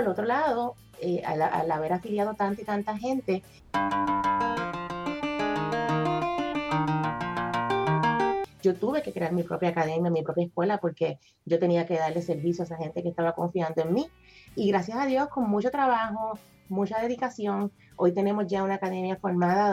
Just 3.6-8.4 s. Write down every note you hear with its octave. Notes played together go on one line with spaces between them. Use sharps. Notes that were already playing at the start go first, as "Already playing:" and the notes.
G2
G2
G2
G2
A#3
F3
F3
F3
D4
D4
G#3
D#3
A#3
D#3
F4
F4
D4
D4
D#3
D#3
A#2
F3
A#2
A#2
G4
D#3
A#3
G4